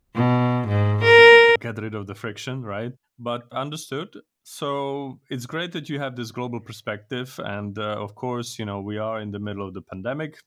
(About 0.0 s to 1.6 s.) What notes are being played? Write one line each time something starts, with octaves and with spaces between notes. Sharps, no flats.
B2
G#2
A#4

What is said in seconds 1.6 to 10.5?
get rid of the friction, right? But understood. So it's great that you have this global perspective. And uh, of course, you know, we are in the middle of the pandemic.